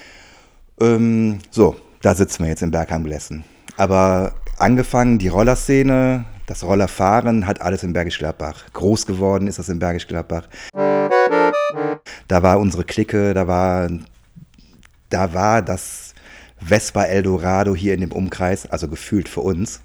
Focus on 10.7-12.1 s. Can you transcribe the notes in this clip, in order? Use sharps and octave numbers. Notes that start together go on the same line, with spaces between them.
D3 G3
F#4 B4 C#5 F#5
F3 D4 A4 A#4
D5 D#6
D3 D#3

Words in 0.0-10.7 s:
Ähm, so, da sitzen wir jetzt in Bergheim-Glessen. Aber angefangen, die Rollerszene, das Rollerfahren hat alles in Bergisch Gladbach. Groß geworden ist das in Bergisch Gladbach.